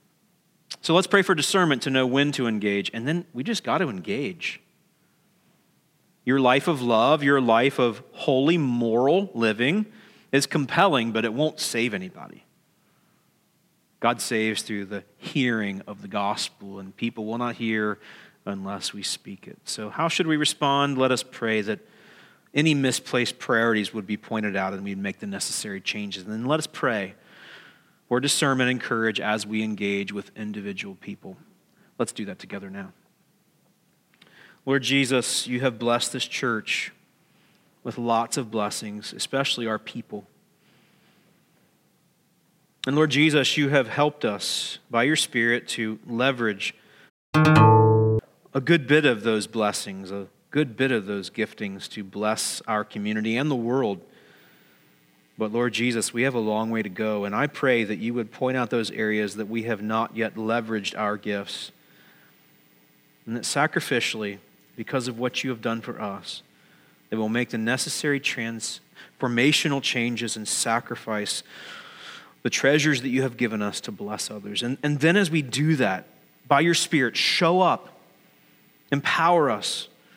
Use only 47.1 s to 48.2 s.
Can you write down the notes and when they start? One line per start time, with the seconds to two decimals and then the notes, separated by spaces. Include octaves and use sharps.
47.34 D#3
47.45 D#3
47.56 A2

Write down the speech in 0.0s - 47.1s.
So let's pray for discernment to know when to engage, and then we just got to engage. Your life of love, your life of holy, moral living is compelling, but it won't save anybody. God saves through the hearing of the gospel, and people will not hear unless we speak it. So, how should we respond? Let us pray that any misplaced priorities would be pointed out and we'd make the necessary changes. And then let us pray for discernment and courage as we engage with individual people. Let's do that together now. Lord Jesus, you have blessed this church with lots of blessings, especially our people. And Lord Jesus, you have helped us by your Spirit to leverage